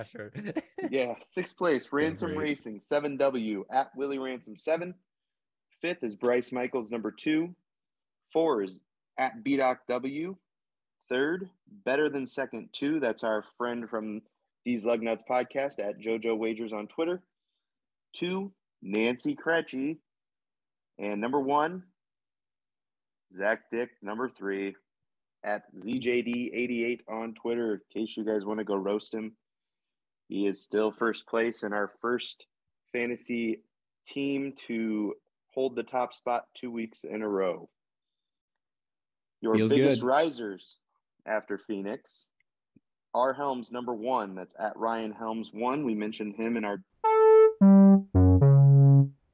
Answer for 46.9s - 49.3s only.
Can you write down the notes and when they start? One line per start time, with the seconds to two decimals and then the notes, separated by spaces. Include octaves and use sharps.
47.04 A4
47.61 G3
48.14 F#2
48.41 C#3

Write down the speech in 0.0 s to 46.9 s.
after. Yeah, sixth place, Ransom great. Racing, seven W at Willie Ransom seven. Fifth is Bryce Michaels, number two. Four is at BDoc W. Third, better than second two. That's our friend from These Lug Nuts podcast at JoJo Wagers on Twitter. Two, Nancy Krejci. And number one, Zac Dick, number three, at ZJD88 on Twitter, in case you guys want to go roast him. He is still first place in our first fantasy team to hold the top spot two weeks in a row. Your Feels biggest good. risers after Phoenix are Helms number one. That's at Ryan Helms one. We mentioned him in our